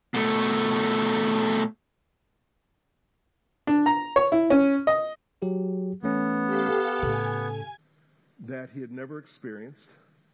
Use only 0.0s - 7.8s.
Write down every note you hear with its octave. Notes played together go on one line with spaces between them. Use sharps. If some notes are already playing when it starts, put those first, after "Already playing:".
B2 A3
D4
A#5
C#5
E4
C#4
D#5
F#3 G4 G#4
E3 A3 B3 C#4
G4 A4 F5
A2 C#3 A4 G#5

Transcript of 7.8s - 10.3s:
that he had never experienced,